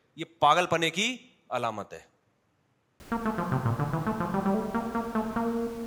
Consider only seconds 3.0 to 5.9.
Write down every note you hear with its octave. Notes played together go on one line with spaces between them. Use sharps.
A#3
A3
F3
C3
A#2
D3
E3
A3
F3
G3
G3
A3
A#3
A#3
A3
A#3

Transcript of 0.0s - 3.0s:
یہ پاگل پنے کی علامت ہے